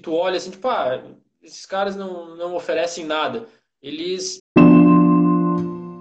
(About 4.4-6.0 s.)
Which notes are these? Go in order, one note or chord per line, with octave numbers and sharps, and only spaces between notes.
F3 B3 D4 C6 E7